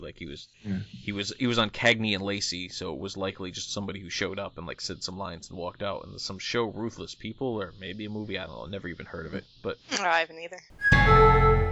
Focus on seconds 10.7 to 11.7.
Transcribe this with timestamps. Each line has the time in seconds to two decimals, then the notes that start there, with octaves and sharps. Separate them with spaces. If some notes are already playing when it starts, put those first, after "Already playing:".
10.79 G#6
10.92 F1 A2 G#5 C#6
11.05 A4 E6